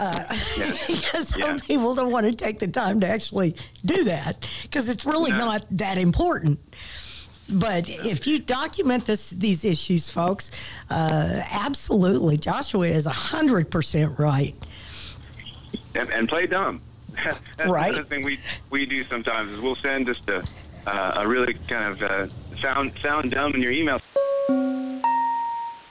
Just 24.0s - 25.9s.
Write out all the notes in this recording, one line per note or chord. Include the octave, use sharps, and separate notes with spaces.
C#5
C4
A#5